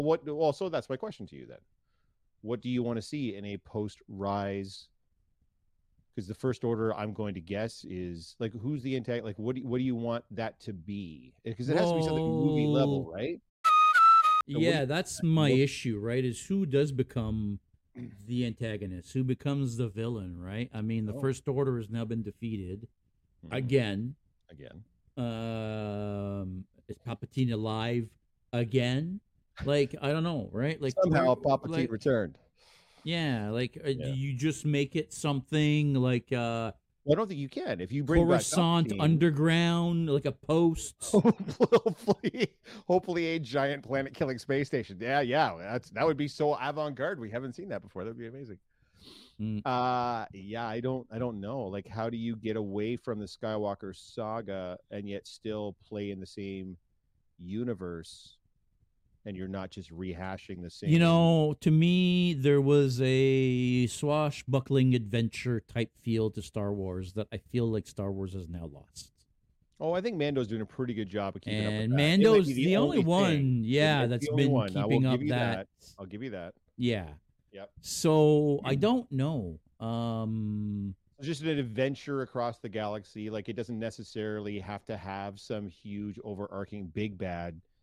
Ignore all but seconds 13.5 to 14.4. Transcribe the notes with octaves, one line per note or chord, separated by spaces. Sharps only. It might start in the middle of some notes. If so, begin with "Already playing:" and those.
E6
D#6
F#6
E6
D#6